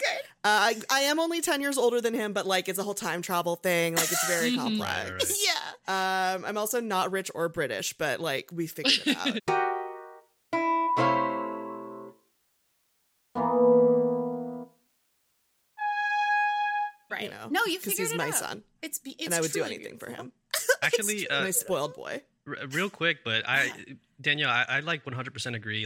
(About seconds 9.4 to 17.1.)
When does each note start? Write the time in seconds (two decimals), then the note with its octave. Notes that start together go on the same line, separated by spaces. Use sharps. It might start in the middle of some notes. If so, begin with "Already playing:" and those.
9.48 F#4 G4 A#4 D#5
10.53 E4
10.97 C3 A3 E4 C5 C#5 F5
13.35 E3 A#3 B3
15.80 G#5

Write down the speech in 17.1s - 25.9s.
Right. You know? no, you 'Cause figured he's it my out. son. It's, be- it's and I would do truly anything for him. Actually, My uh, spoiled boy. r- real quick, but I, Danielle, I, I like 100% agree.